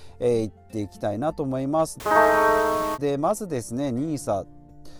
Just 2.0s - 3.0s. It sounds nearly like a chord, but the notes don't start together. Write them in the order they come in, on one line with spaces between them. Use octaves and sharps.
G#3 D#4 A3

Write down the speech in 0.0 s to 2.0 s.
えー、言っていきたいなと思います。